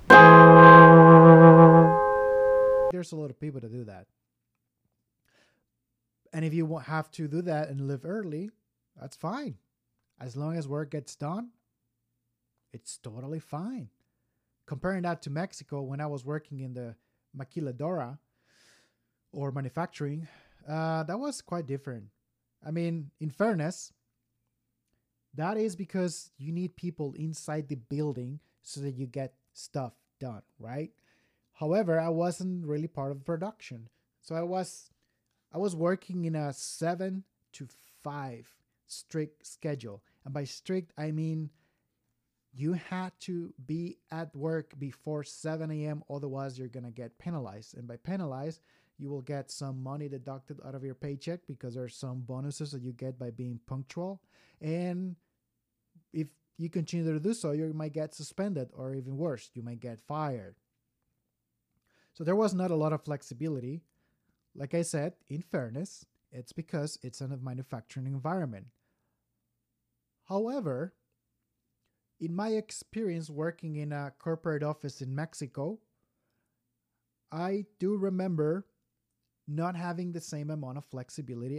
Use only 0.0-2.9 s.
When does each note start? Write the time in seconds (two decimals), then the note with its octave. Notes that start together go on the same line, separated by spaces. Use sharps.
0.10 E3 G#4 C5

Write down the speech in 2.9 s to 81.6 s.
there's a lot of people to do that. And if you have to do that and live early, that's fine. As long as work gets done, it's totally fine. Comparing that to Mexico, when I was working in the maquiladora or manufacturing, uh, that was quite different. I mean, in fairness, that is because you need people inside the building so that you get stuff done, right? However, I wasn't really part of production. So I was I was working in a 7 to 5 strict schedule. And by strict, I mean you had to be at work before 7 a.m., otherwise, you're going to get penalized. And by penalized, you will get some money deducted out of your paycheck because there's some bonuses that you get by being punctual. And if you continue to do so, you might get suspended, or even worse, you might get fired. So there was not a lot of flexibility. Like I said, in fairness, it's because it's in a manufacturing environment. However, in my experience working in a corporate office in Mexico, I do remember not having the same amount of flexibility